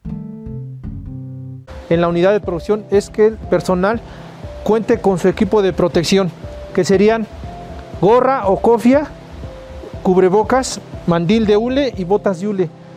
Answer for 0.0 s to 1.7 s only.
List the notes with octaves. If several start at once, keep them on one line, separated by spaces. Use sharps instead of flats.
D#3 G3 A3
C3
F1 G2 C#3
G2 C3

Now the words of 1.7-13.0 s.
en la unidad de producción es que el personal cuente con su equipo de protección, que serían gorra o cofia, cubrebocas, mandil de hule y botas de hule.